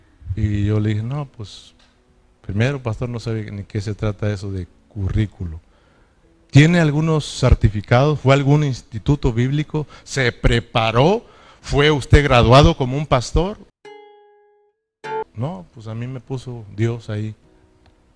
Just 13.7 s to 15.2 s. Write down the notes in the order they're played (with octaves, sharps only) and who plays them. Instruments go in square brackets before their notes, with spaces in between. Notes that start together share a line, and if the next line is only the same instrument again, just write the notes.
[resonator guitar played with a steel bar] G#4
C#3 F#3 A#3 A4